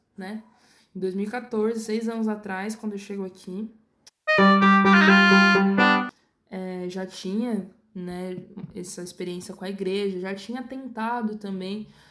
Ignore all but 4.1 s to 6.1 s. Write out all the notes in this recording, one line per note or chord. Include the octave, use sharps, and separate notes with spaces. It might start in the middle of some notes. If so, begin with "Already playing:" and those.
D#5
G3 D5
G3 G4
G3 G4
F4
D#4
G3 F4
G3
G3
B3 D4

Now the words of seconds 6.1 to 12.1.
é, já tinha né, essa experiência com a igreja, já tinha tentado também